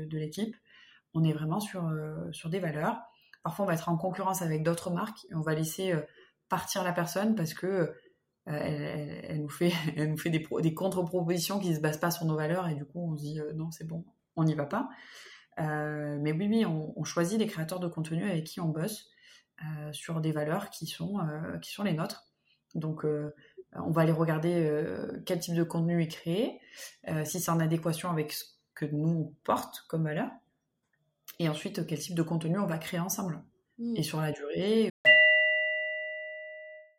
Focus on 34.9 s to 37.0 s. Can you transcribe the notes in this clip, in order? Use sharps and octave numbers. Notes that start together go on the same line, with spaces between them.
D#5 B6 F7